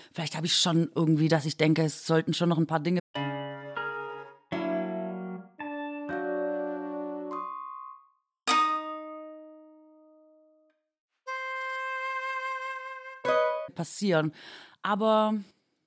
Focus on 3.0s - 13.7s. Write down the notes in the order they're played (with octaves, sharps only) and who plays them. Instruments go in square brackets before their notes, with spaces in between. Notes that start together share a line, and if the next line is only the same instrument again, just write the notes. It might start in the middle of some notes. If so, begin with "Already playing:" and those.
[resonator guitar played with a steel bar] C#3 [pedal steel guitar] D5
[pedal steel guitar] G#4 A#4 F6
[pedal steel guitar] F#3 G3 A#3 [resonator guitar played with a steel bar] D4 E4
[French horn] D4 [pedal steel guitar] A5
[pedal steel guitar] F#3 F#4 [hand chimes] D5 F5 G6
[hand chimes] C6 C#6 D#6
[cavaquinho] D#4 E4 D#6
[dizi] C5
[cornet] B4 [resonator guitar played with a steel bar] C#5 D#5